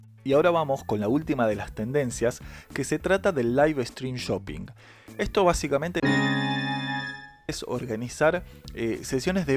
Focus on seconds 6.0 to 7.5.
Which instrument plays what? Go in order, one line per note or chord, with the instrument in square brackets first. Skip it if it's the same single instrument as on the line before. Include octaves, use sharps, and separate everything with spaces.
[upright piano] C#3 G#3 [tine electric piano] C4 A#6 [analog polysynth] G#5 A6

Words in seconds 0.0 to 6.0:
Y ahora vamos con la última de las tendencias, que se trata del live stream shopping. Esto básicamente